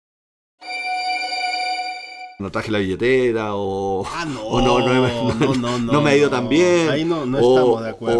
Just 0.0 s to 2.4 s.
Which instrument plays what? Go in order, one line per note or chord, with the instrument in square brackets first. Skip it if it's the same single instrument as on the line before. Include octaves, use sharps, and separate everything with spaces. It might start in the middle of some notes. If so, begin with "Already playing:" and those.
[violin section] F#5 D7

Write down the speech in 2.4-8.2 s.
no traje la billetera o, Ah, no, o no, no, no, no, no, me ha ido tan bien. Ahí no- no o- estamos de acuerdo.